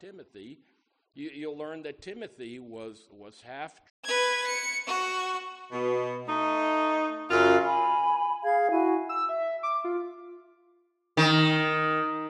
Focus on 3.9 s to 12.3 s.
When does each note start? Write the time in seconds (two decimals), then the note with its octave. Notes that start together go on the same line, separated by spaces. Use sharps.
4.05 B4 G#6
4.47 C#7
4.87 F#4 C#6
5.72 B2
6.28 A3 D#4
7.30 F#2 C#3 F4 F5
7.66 G#5 B5
8.43 G#4 F5 G#6
8.70 E4 F#4 G#5
9.09 E6
9.29 E5
9.63 D6
9.84 F4
11.17 D#3